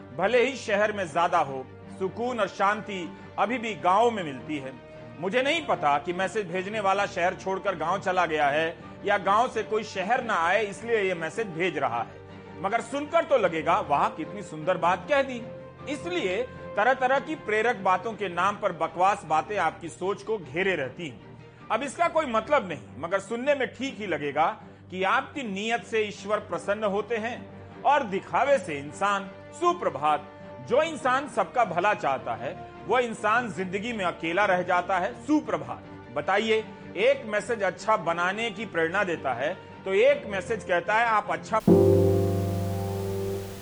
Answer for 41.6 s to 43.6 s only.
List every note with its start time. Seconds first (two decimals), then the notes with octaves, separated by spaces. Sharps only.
41.68 G2 F3 G3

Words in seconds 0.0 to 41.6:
भले ही शहर में ज़्यादा हो, सुकून और शांति अभी भी गाँव में मिलती है। मुझे नहीं पता कि मैसेज भेजने वाला शहर छोड़कर गाँव चला गया है या गाँव से कोई शहर ना आए, इसलिए ये मैसेज भेज रहा है। मगर सुनकर तो लगेगा, वाह, कितनी सुंदर बात कह दी। इसलिए तरह तरह की प्रेरक बातों के नाम पर बकवास बातें आपकी सोच को घेरे रहती हैं। अब इसका कोई मतलब नहीं, मगर सुनने में ठीक ही लगेगा कि आपकी नीयत से ईश्वर प्रसन्न होते हैं और दिखावे से इंसान सुप्रभात, जो इंसान सबका भला चाहता है वह इंसान ज़िंदगी में अकेला रह जाता है, सुप्रभात। बताइए, एक मैसेज अच्छा बनाने की प्रेरणा देता है तो एक मैसेज कहता है, आप अच्छा